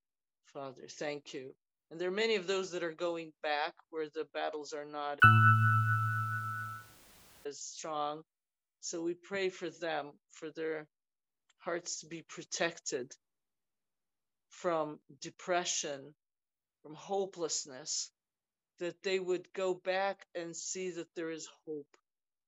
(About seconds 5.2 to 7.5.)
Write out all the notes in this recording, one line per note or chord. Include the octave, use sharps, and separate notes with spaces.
A2 E6 F#6